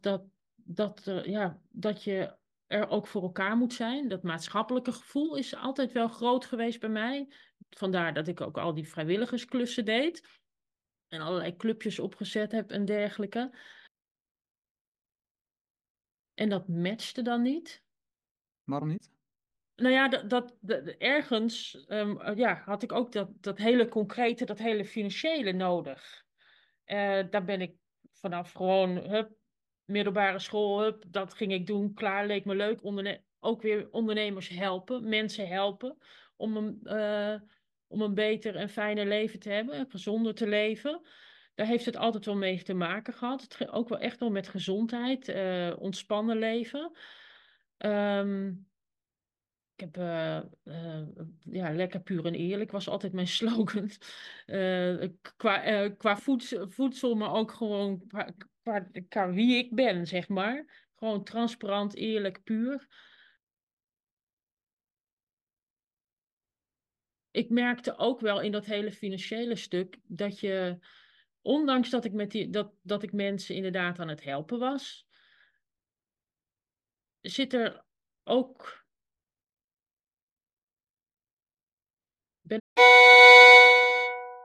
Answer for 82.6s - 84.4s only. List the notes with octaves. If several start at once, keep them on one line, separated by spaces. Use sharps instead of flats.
B4 F#5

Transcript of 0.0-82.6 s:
dat, dat, er, ja, dat je er ook voor elkaar moet zijn. Dat maatschappelijke gevoel is altijd wel groot geweest bij mij. Vandaar dat ik ook al die vrijwilligersklussen deed. En allerlei clubjes opgezet heb en dergelijke. En dat matchte dan niet. Waarom niet? Nou ja, dat, dat, dat- ergens ehm, eh, ja, had ik ook dat, dat hele concrete, dat hele financiële nodig. Eh, daar ben ik vanaf gewoon, hup, middelbare school, hup, dat ging ik doen. Klaar, leek me leuk. Ook weer ondernemers helpen, mensen helpen om een, eh, om een beter en fijner leven te hebben, en gezonder te leven. Daar heeft het altijd wel mee te maken gehad. Het ook wel echt wel met gezondheid, eh, ontspannen leven. Ehm ik heb eh, ja, lekker puur en eerlijk was altijd mijn slogan. Qua, qua voedsel, maar ook gewoon qua, qua wie ik ben, zeg maar. Gewoon transparant, eerlijk, puur. Ik merkte ook wel in dat hele financiële stuk dat je, ondanks dat ik, met die, dat, dat ik mensen inderdaad aan het helpen was, zit er ook ben